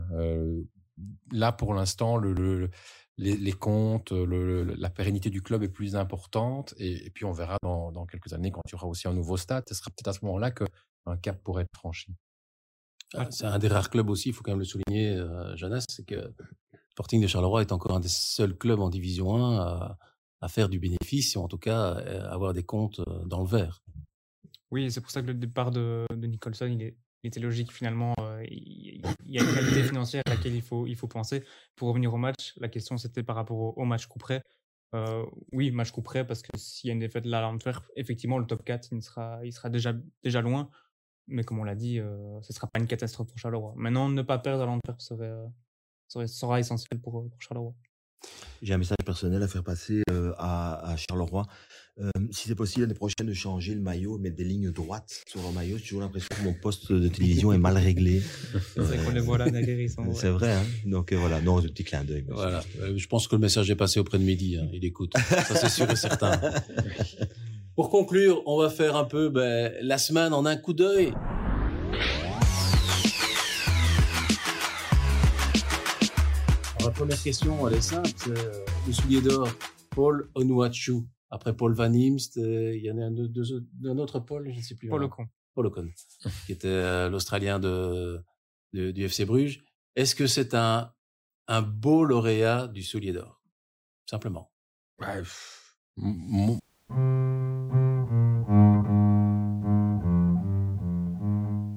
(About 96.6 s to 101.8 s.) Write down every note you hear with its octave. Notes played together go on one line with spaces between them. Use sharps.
C3
C3
A#2
G#2
G#2
G#2
F2
G2
F2
G#2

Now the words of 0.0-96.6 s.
Hein. Euh, là, pour l'instant, le, le les, les, comptes, le, la pérennité du club est plus importante, et, puis on verra dans, dans, quelques années quand il y aura aussi un nouveau stade. Ce sera peut-être à ce moment-là que un cap pourrait être franchi. Ah, c'est un des rares clubs aussi, il faut quand même le souligner, euh, Jonas, c'est que Sporting de Charleroi est encore un des seuls clubs en Division 1 à, à faire du bénéfice, ou en tout cas avoir des comptes euh, dans le vert. Oui, c'est pour ça que le départ de, de Nicholson, il, est, il était logique finalement. Euh, il, y a une qualité financière à laquelle il faut, il faut penser. Pour revenir au match, la question c'était par rapport au, match coup près. Euh, oui, match coup près, parce que s'il y a une défaite là à l'Antwerp, effectivement, le top 4, il sera, il sera déjà, déjà loin. Mais comme on l'a dit, euh, ce sera pas une catastrophe pour Charleroi. Maintenant, ne pas perdre à l'Antwerp serait, euh, serait, sera essentiel pour, pour Charleroi. J'ai un message personnel à faire passer euh, à, à Charleroi. Euh, si c'est possible l'année prochaine de changer le maillot, mettre des lignes droites sur le maillot, j'ai toujours l'impression que mon poste de télévision est mal réglé. c'est vrai qu'on les voit là, C'est vrai, hein donc euh, voilà, non, un petit clin d'œil. Voilà, euh, je pense que le message est passé auprès de Midi, hein. il écoute, ça c'est sûr et certain. Pour conclure, on va faire un peu ben, la semaine en un coup d'œil. La première question, elle est simple, le soulier d'or, Paul Onuachu après Paul Van Imst, euh, il y en a un, deux, un autre Paul, je ne sais plus. Paul Ocon. Paul Ocon, qui était euh, l'Australien de, du FC Bruges. Est-ce que c'est un, un beau lauréat du soulier d'or? Simplement. Ouais,